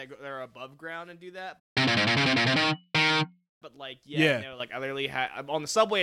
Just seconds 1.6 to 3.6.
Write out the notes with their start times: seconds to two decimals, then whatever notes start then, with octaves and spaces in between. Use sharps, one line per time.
1.77 C3
1.88 A#2
1.97 G#2
2.07 A#2
2.17 C#3
2.26 C3
2.37 A#2
2.47 C3
2.56 D#3
2.95 D#3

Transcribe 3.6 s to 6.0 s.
But like, yeah, Yeah. You know, like I literally had on the subway.